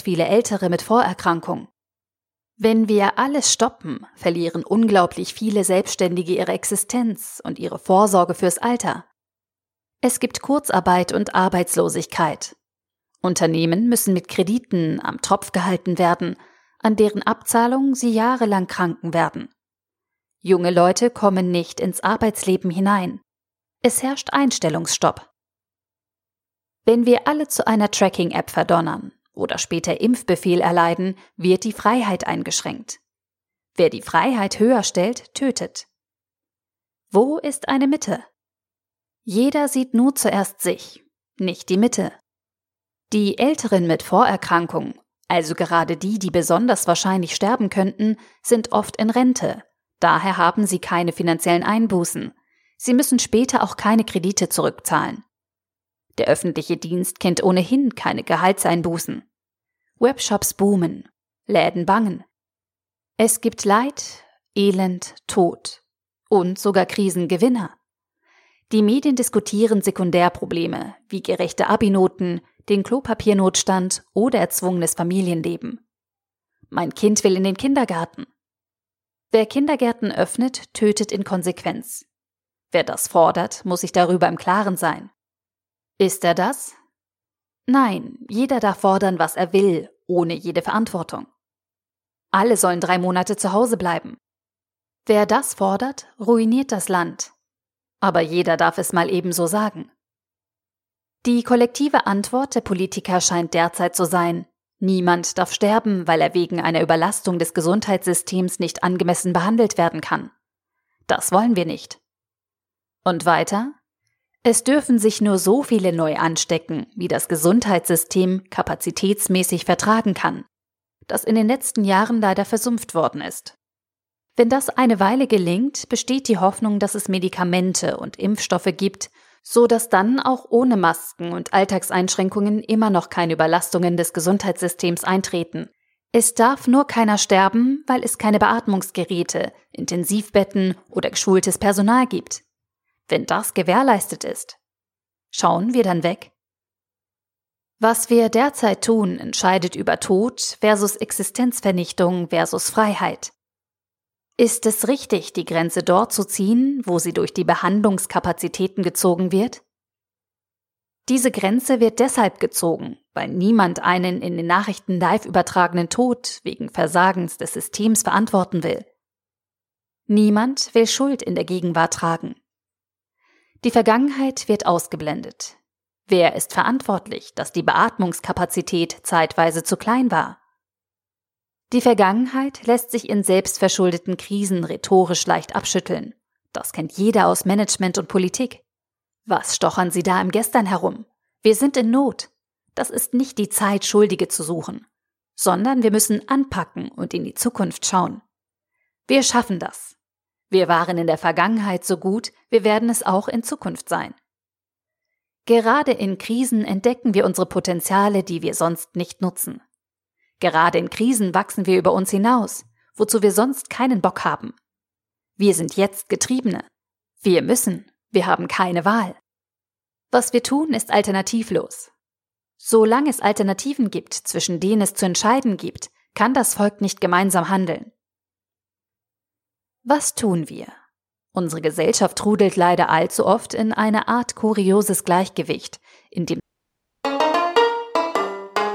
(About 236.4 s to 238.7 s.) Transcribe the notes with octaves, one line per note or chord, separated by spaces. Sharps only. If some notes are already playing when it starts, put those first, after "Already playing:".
C#4
D#4
F4
A#4
E4
G3
G#3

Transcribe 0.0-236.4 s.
viele Ältere mit Vorerkrankungen. Wenn wir alles stoppen, verlieren unglaublich viele Selbstständige ihre Existenz und ihre Vorsorge fürs Alter. Es gibt Kurzarbeit und Arbeitslosigkeit. Unternehmen müssen mit Krediten am Tropf gehalten werden, an deren Abzahlung sie jahrelang kranken werden. Junge Leute kommen nicht ins Arbeitsleben hinein. Es herrscht Einstellungsstopp. Wenn wir alle zu einer Tracking-App verdonnern oder später Impfbefehl erleiden, wird die Freiheit eingeschränkt. Wer die Freiheit höher stellt, tötet. Wo ist eine Mitte? Jeder sieht nur zuerst sich, nicht die Mitte. Die Älteren mit Vorerkrankungen, also gerade die, die besonders wahrscheinlich sterben könnten, sind oft in Rente. Daher haben sie keine finanziellen Einbußen. Sie müssen später auch keine Kredite zurückzahlen. Der öffentliche Dienst kennt ohnehin keine Gehaltseinbußen. Webshops boomen, Läden bangen. Es gibt Leid, Elend, Tod und sogar Krisengewinner. Die Medien diskutieren Sekundärprobleme wie gerechte Abinoten, den Klopapiernotstand oder erzwungenes Familienleben. Mein Kind will in den Kindergarten. Wer Kindergärten öffnet, tötet in Konsequenz. Wer das fordert, muss sich darüber im Klaren sein. Ist er das? Nein, jeder darf fordern, was er will, ohne jede Verantwortung. Alle sollen drei Monate zu Hause bleiben. Wer das fordert, ruiniert das Land. Aber jeder darf es mal ebenso sagen. Die kollektive Antwort der Politiker scheint derzeit zu sein, niemand darf sterben, weil er wegen einer Überlastung des Gesundheitssystems nicht angemessen behandelt werden kann. Das wollen wir nicht. Und weiter? Es dürfen sich nur so viele neu anstecken, wie das Gesundheitssystem kapazitätsmäßig vertragen kann, das in den letzten Jahren leider versumpft worden ist. Wenn das eine Weile gelingt, besteht die Hoffnung, dass es Medikamente und Impfstoffe gibt, so dass dann auch ohne Masken und Alltagseinschränkungen immer noch keine Überlastungen des Gesundheitssystems eintreten. Es darf nur keiner sterben, weil es keine Beatmungsgeräte, Intensivbetten oder geschultes Personal gibt. Wenn das gewährleistet ist, schauen wir dann weg? Was wir derzeit tun, entscheidet über Tod versus Existenzvernichtung versus Freiheit. Ist es richtig, die Grenze dort zu ziehen, wo sie durch die Behandlungskapazitäten gezogen wird? Diese Grenze wird deshalb gezogen, weil niemand einen in den Nachrichten live übertragenen Tod wegen Versagens des Systems verantworten will. Niemand will Schuld in der Gegenwart tragen. Die Vergangenheit wird ausgeblendet. Wer ist verantwortlich, dass die Beatmungskapazität zeitweise zu klein war? Die Vergangenheit lässt sich in selbstverschuldeten Krisen rhetorisch leicht abschütteln. Das kennt jeder aus Management und Politik. Was stochern Sie da im Gestern herum? Wir sind in Not. Das ist nicht die Zeit, Schuldige zu suchen, sondern wir müssen anpacken und in die Zukunft schauen. Wir schaffen das. Wir waren in der Vergangenheit so gut, wir werden es auch in Zukunft sein. Gerade in Krisen entdecken wir unsere Potenziale, die wir sonst nicht nutzen. Gerade in Krisen wachsen wir über uns hinaus, wozu wir sonst keinen Bock haben. Wir sind jetzt Getriebene. Wir müssen. Wir haben keine Wahl. Was wir tun, ist alternativlos. Solange es Alternativen gibt, zwischen denen es zu entscheiden gibt, kann das Volk nicht gemeinsam handeln. Was tun wir? Unsere Gesellschaft trudelt leider allzu oft in eine Art kurioses Gleichgewicht, in dem